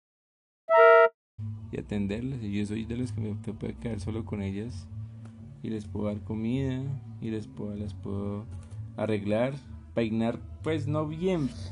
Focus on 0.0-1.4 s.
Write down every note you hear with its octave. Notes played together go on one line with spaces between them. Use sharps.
A#4 E5 A#5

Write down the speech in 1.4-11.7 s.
y atenderlas. Y yo soy de los que me puedo quedar solo con ellas y les puedo dar comida y les puedo, las puedo arreglar, peinar, pues no bien.